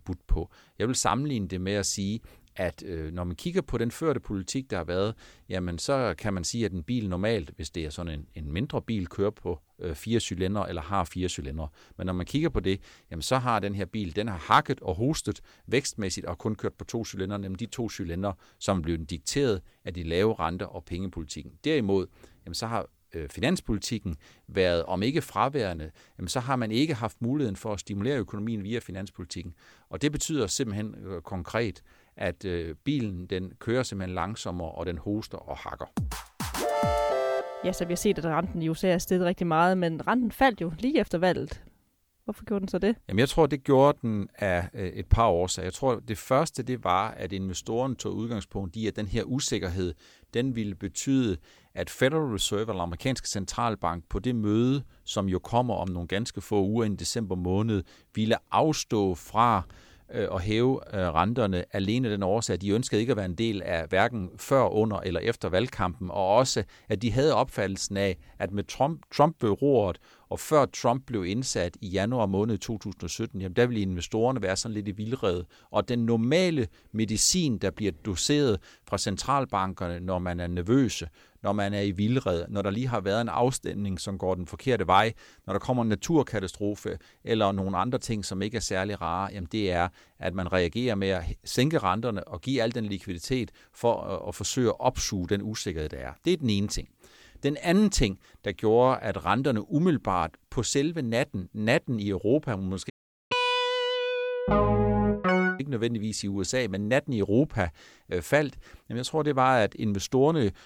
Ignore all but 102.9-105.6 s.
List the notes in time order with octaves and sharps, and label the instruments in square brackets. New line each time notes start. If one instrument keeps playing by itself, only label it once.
[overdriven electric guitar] B4
[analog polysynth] A1 G#3
F#3 F#5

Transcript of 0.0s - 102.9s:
budt på. Jeg vil sammenligne det med at sige, at øh, når man kigger på den førte politik, der har været, jamen så kan man sige, at en bil normalt, hvis det er sådan en, en mindre bil, kører på øh, fire cylindre eller har fire cylindre. Men når man kigger på det, jamen så har den her bil, den har hakket og hostet vækstmæssigt og kun kørt på to cylindre, nemlig de to cylindre, som blev dikteret af de lave renter og pengepolitikken. Derimod, jamen så har øh, finanspolitikken været, om ikke fraværende, jamen så har man ikke haft muligheden for at stimulere økonomien via finanspolitikken. Og det betyder simpelthen øh, konkret, at øh, bilen den kører simpelthen langsommere, og den hoster og hakker. Ja, så vi har set, at renten i USA er steget rigtig meget, men renten faldt jo lige efter valget. Hvorfor gjorde den så det? Jamen, jeg tror, det gjorde den af øh, et par år. Så jeg tror, det første, det var, at investorerne tog udgangspunkt i, at den her usikkerhed, den ville betyde, at Federal Reserve, eller amerikanske centralbank, på det møde, som jo kommer om nogle ganske få uger i december måned, ville afstå fra øh, at hæve øh, renterne alene den årsag, at de ønskede ikke at være en del af hverken før, under eller efter valgkampen, og også at de havde opfattelsen af, at med Trump, Trump ved roret, og før Trump blev indsat i januar måned 2017, jamen der ville investorerne være sådan lidt i vildrede. Og den normale medicin, der bliver doseret fra centralbankerne, når man er nervøse, når man er i vildred, når der lige har været en afstemning, som går den forkerte vej, når der kommer en naturkatastrofe eller nogle andre ting, som ikke er særlig rare, jamen det er, at man reagerer med at sænke renterne og give al den likviditet for at forsøge at opsuge den usikkerhed, der er. Det er den ene ting. Den anden ting, der gjorde, at renterne umiddelbart på selve natten, natten i Europa, måske